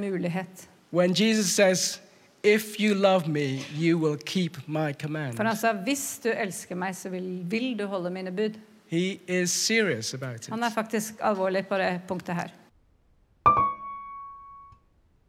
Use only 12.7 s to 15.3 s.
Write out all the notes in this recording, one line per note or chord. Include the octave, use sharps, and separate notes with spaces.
D6
C#6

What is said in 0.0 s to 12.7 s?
mulighet. When Jesus says, If you love me, you will keep my commands, For han sa hvis du elsker meg, så vil, vil du holde mine bud. he is serious about it Han er faktisk alvorlig på det punktet her.